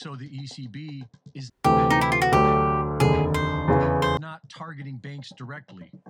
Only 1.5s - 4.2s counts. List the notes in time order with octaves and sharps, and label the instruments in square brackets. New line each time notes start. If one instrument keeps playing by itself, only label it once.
[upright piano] D2 C3 E3 A3 [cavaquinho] G4
[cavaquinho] D#4
E4
F4
F#4
[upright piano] D2 D3 F#3 A3 [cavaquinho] G4
[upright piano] F1 D#2 D3 [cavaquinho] G#4
[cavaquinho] C5
[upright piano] E2 C#3 E3
[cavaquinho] C5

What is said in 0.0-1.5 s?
so the ECB is